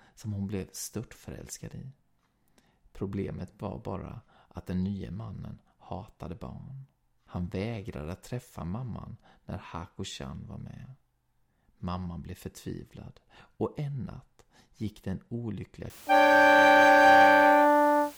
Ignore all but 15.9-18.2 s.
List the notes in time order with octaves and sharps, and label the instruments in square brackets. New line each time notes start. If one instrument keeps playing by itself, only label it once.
[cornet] D4 [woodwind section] C#5 G5